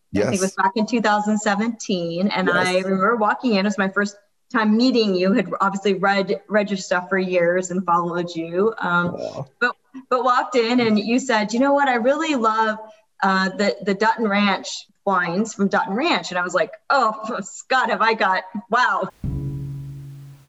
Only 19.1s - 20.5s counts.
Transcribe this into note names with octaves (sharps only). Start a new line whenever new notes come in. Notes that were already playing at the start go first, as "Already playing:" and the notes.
C#3 E4